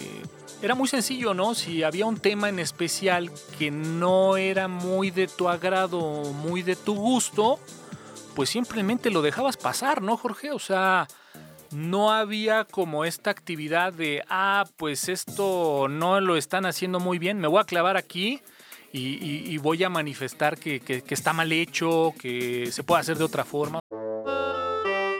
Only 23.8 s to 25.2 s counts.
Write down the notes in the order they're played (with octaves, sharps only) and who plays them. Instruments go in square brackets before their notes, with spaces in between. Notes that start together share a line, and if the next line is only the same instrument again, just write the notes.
[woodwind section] A2
[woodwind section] F2 [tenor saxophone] C#4
[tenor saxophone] A4
[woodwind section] G3 [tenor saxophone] G4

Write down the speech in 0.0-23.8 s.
era muy sencillo, ¿no? Si había un tema en especial que no era muy de tu agrado, muy de tu gusto, pues simplemente lo dejabas pasar, ¿no, Jorge? O sea, no había como esta actividad de, ah, pues esto no lo están haciendo muy bien, me voy a clavar aquí. Y, voy a manifestar que, está mal hecho, que se puede hacer de otra forma.